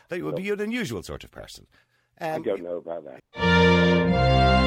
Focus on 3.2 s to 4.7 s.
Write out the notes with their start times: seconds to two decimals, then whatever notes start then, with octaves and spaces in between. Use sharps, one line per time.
3.38 F2 F3 A#4 D5
4.11 C2 C3 G3 C5 F5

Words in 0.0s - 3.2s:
That you would be an unusual sort of person. I Um, don't know about that.